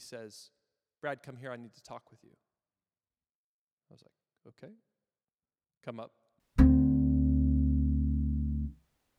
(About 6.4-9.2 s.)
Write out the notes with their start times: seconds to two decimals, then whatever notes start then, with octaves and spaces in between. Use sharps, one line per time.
6.58 D2 C4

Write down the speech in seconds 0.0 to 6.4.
says, Brad, come here, I need to talk with you. I was like, okay. Come up.